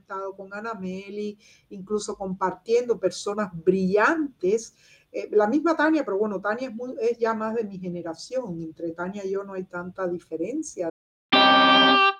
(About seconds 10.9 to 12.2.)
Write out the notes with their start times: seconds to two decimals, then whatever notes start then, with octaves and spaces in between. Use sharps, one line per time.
11.33 C4 C#4 G4 D#5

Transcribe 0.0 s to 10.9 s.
estado con Ana Meli, incluso compartiendo personas brillantes. Eh, la misma Tania, pero bueno, Tania es, muy, es ya más de mi generación. Entre Tania y yo no hay tanta diferencia